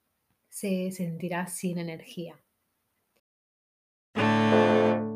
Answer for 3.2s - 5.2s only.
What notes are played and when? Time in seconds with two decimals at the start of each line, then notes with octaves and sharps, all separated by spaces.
4.15 A2 D3 A3
4.52 F2